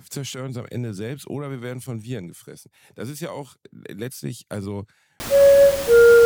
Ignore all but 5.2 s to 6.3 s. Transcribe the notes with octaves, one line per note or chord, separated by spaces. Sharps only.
C#5
A#4